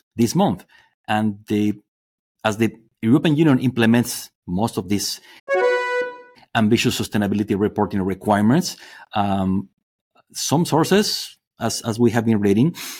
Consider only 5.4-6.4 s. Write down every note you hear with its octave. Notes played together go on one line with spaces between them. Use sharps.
C#5
F#4
B4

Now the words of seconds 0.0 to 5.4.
this month. And the as the European Union implements most of these